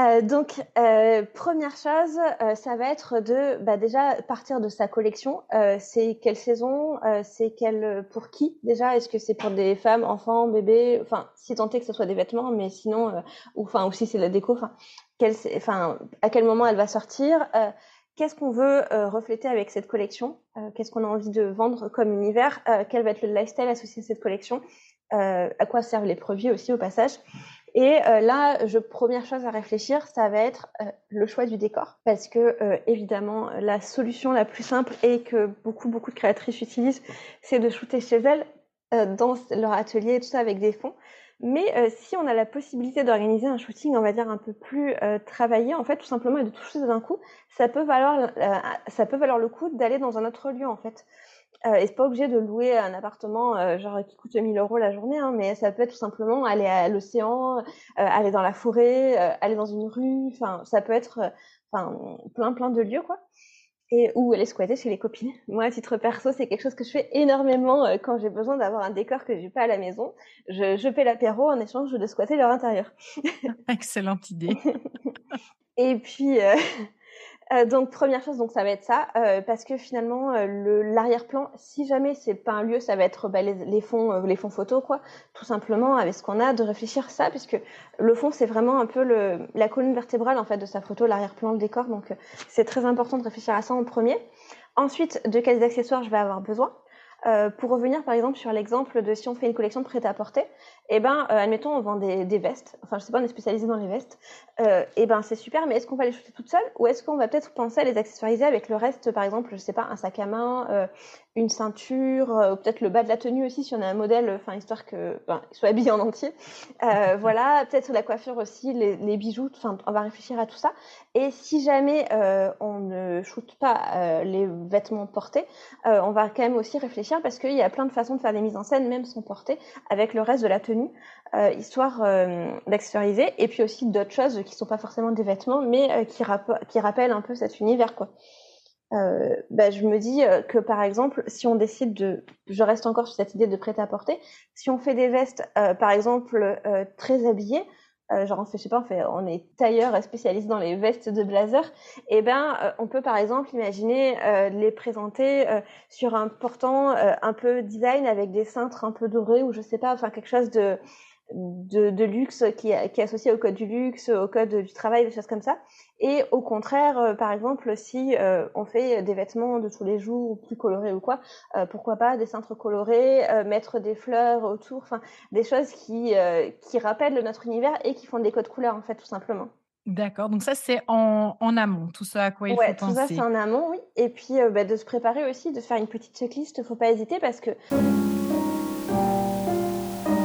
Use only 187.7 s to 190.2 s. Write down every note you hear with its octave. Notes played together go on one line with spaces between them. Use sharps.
G2 F3 G#3 C#4 C#5
D#4 D#5
C2 A#2 G3 G4 G5
F4 F5
G3 D#4 D#5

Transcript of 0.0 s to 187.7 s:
Euh, donc, euh, première chose, euh, ça va être de bah, déjà partir de sa collection. Euh, c'est quelle saison C'est quelle pour qui déjà? Est-ce que c'est pour des femmes, enfants, bébés? Enfin, si tant que ce soit des vêtements, mais sinon, ou enfin, ou si c'est la déco. Enfin, enfin, à quel moment elle va sortir? Qu'est-ce qu'on veut refléter avec cette collection? Qu'est-ce qu'on a envie de vendre comme univers? Quel va être le lifestyle associé à cette collection? À quoi servent les produits aussi au passage? Et euh, là, je, première chose à réfléchir, ça va être euh, le choix du décor, parce que euh, évidemment, la solution la plus simple et que beaucoup beaucoup de créatrices utilisent, c'est de shooter chez elles dans leur atelier et tout ça avec des fonds. Mais si on a la possibilité d'organiser un shooting, on va dire un peu plus travaillé, en fait, tout simplement et de tout choses d'un coup, ça peut valoir, ça peut valoir le coup d'aller dans un autre lieu, en fait. Euh, et c'est pas obligé de louer un appartement euh, genre qui coûte 1000 euros la journée, hein, mais ça peut être tout simplement aller à l'océan, euh, aller dans la forêt, euh, aller dans une rue. Enfin, ça peut être, enfin, plein plein de lieux quoi. Et ou aller squatter chez les copines. Moi, à titre perso, c'est quelque chose que je fais énormément quand j'ai besoin d'avoir un décor que j'ai pas à la maison. Je, je paie l'apéro en échange de squatter leur intérieur. Excellente idée. et puis. Euh, donc première chose, donc ça va être ça, euh, parce que finalement euh, le l'arrière-plan, si jamais c'est pas un lieu, ça va être bah, les, les, fonds, les fonds photos quoi, tout simplement avec ce qu'on a, de réfléchir ça, puisque le fond c'est vraiment un peu le la colonne vertébrale en fait de sa photo, l'arrière-plan, le décor, donc c'est très important de réfléchir à ça en premier. Ensuite, de quels accessoires je vais avoir besoin. Euh, pour revenir par exemple sur l'exemple de si on fait une collection de prêt-à-porter, eh ben, euh, admettons, on vend des, vestes. Enfin, je sais pas, on est spécialisé dans les vestes. Euh, eh ben, c'est super, mais est-ce qu'on va les shooter toutes seules ou est-ce qu'on va peut-être penser à les accessoiriser avec le reste, par exemple, je sais pas, un sac à main, euh, une ceinture, euh, ou peut-être le bas de la tenue aussi, si on a un modèle, enfin, histoire que, ben, soit habillé en entier. Euh, voilà, peut-être la coiffure aussi, les, les bijoux. Enfin, on va réfléchir à tout ça. Et si jamais on ne shoote pas les vêtements portés, on va quand même aussi réfléchir parce qu'il y a plein de façons de faire des mises en scène, même sans porter, avec le reste de la tenue. Euh, histoire euh, d'accessoriser, et puis aussi d'autres choses qui sont pas forcément des vêtements, mais euh, qui, qui rappellent un peu cet univers, quoi. Euh, bah, je me dis que par exemple, si on décide de, je reste encore sur cette idée de prêt-à-porter, si on fait des vestes, par exemple, très habillées, genre on fait, je sais pas, on, fait, on est tailleur spécialiste dans les vestes de blazer, et eh ben on peut par exemple imaginer les présenter sur un portant un peu design avec des cintres un peu dorés ou je sais pas, enfin quelque chose de de, de luxe qui, qui, est associé au code du luxe, au code du travail, des choses comme ça. Et au contraire, euh, par exemple, si euh, on fait des vêtements de tous les jours plus colorés ou quoi, euh, pourquoi pas des cintres colorés, mettre des fleurs autour, enfin des choses qui qui rappellent notre univers et qui font des codes couleurs en fait tout simplement. D'accord, donc ça c'est en, en, amont, tout ça à quoi il faut penser. tout ça c'est en amont, oui. Et puis euh, bah, de se préparer aussi, de faire une petite checklist, faut pas hésiter parce que